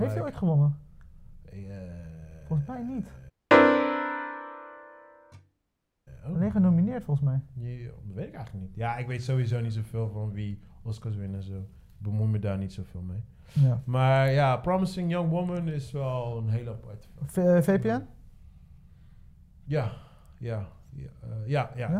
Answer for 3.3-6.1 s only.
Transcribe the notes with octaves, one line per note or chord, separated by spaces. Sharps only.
C4 D4 E4 A#4 B4